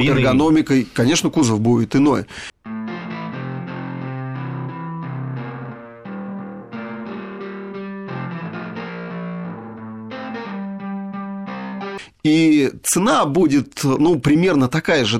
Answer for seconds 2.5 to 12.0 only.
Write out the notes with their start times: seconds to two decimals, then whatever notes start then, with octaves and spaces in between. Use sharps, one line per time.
2.66 A2
2.88 F3 F4
2.99 A2
3.10 E3 E4
3.32 C3 F3 C4
3.67 C3 F3 C4
4.01 C3
4.35 E3
4.69 E3
5.03 C3
5.36 A#2 A#3
5.71 A#2
6.05 G3
6.38 A#2
6.72 A2 A#3
7.07 G3
7.41 G3
7.74 G3
8.08 C3 F3 C4
8.31 E3 E4
8.42 A2
8.53 F3 F4
8.76 F3 A#3 A#4
9.10 F3
9.44 A2
9.77 A2
10.11 A2 C4 C5
10.34 A#3 A#4
10.45 G3
10.80 G3
11.13 G3
11.47 G3 C4 C5
11.81 G3 G4 G5